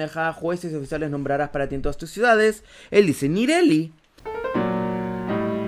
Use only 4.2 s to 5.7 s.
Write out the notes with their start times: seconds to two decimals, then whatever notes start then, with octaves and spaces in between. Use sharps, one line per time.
4.25 A4
4.34 A#4
4.44 C5
4.54 A#2 F#3 D5
5.27 A2 G3 D#5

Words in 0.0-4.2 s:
Leja, jueces y oficiales nombrarás para ti en todas tus ciudades. Él dice, Nireli,